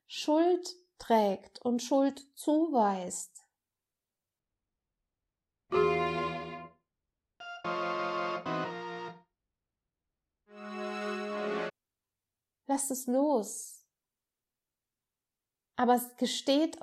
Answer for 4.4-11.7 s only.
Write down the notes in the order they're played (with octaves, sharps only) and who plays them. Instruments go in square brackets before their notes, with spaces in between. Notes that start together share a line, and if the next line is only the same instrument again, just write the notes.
[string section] E2 F4 [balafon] F#4 G#4
[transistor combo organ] F5
F3 A3 F4 C5 C#5 D#5
E3 B3 C4 D#4 F#4
F3 A#4
[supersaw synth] G#3 F#4 E6
F3 G#3 A3 C#4 D4 F#4